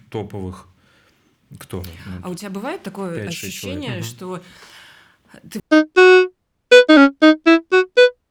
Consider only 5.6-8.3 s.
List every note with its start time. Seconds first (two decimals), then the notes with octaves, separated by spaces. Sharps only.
5.72 D#4
5.97 F#4
6.72 B4
6.89 D#4
6.97 C#4
7.22 D#4
7.47 E4
7.72 F#4
7.97 B4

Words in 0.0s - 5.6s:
топовых кто? Ну, А у тебя бывает такое 5-6 ощущение, человек. что ты